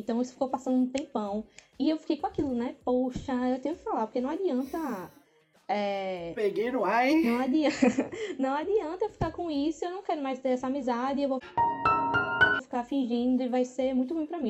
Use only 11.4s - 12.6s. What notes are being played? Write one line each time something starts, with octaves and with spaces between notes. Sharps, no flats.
A#5
E6
F6
F#6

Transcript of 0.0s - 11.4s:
Então isso ficou passando um tempão. E eu fiquei com aquilo, né? Poxa, eu tenho que falar, porque não adianta. É, Peguei no ar, hein? não adianta, não adianta eu ficar com isso, eu não quero mais ter essa amizade, eu vou